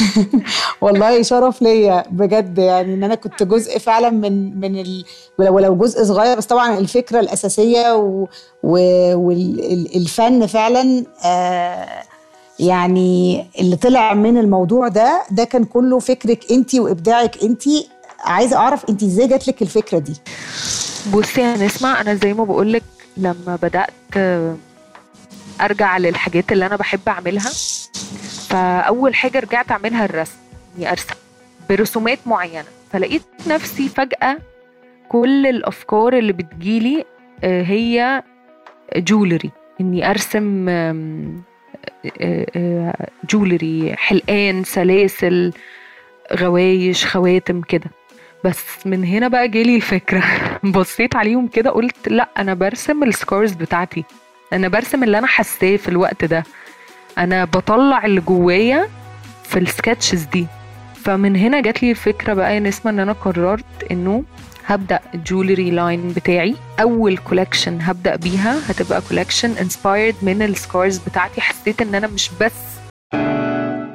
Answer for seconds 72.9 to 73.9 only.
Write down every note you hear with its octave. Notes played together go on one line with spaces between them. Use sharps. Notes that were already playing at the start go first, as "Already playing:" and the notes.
B2 D3 A3 D4 G#4 E5 F#5 D#7